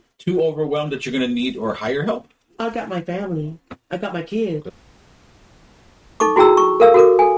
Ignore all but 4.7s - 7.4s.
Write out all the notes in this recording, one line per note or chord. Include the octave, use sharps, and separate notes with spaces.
D#4 A4 C#6 D6
E4 F#4 G#4 G5 A#5 E6
C#6
A4 A#4 F5 E6
F#4 A4 A#4 D6
A4 G#5